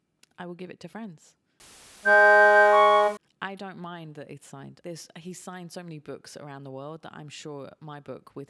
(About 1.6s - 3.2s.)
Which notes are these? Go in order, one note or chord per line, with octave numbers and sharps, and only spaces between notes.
G#3 G6
C#6